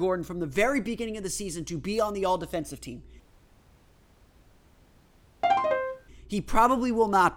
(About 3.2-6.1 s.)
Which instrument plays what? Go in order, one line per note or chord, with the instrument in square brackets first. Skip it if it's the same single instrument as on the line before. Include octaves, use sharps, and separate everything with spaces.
[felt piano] F5
G5
C6
D#5
C5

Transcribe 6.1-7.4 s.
He probably will not